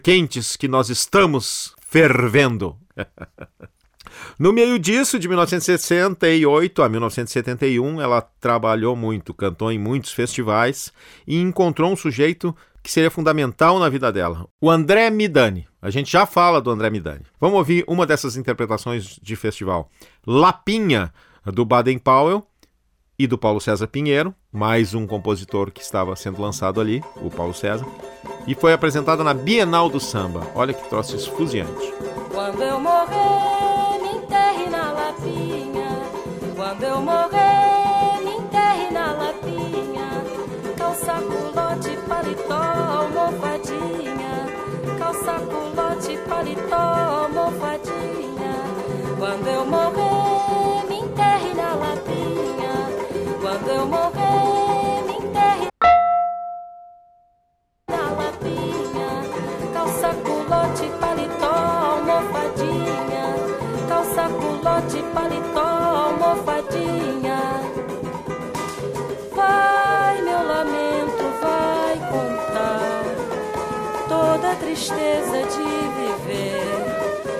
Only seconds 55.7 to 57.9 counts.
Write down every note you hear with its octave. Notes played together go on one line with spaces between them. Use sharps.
F5 E6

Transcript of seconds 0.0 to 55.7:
quentes que nós estamos fervendo. No meio disso, de 1968 a 1971, ela trabalhou muito, cantou em muitos festivais e encontrou um sujeito que seria fundamental na vida dela, o André Midani. A gente já fala do André Midani. Vamos ouvir uma dessas interpretações de festival. Lapinha, do Baden Powell, e do Paulo César Pinheiro, mais um compositor que estava sendo lançado ali, o Paulo César, e foi apresentada na Bienal do Samba. Olha que troço esfuziante. Quando eu morrer, lapinha. Quando eu morrer, me enterre na lapinha. Calça culote, paletó, almofadinha. Calça culote, paletó, almofadinha. Quando eu morrer, me enterre na lapinha. Quando eu morrer, me enterre